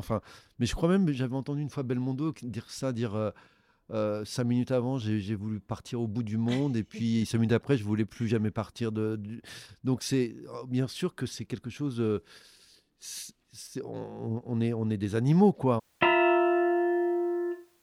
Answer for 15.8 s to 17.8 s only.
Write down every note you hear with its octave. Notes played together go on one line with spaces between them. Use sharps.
F4 E5 A#5 B5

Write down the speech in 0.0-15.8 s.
Enfin, mais je crois même, j'avais entendu une fois Belmondo dire ça, dire. Euh, euh, cinq minutes avant, j'ai voulu partir au bout du monde, et puis cinq minutes après, je voulais plus jamais partir de. Donc c'est bien sûr que c'est quelque chose. on, on, est on est des animaux quoi.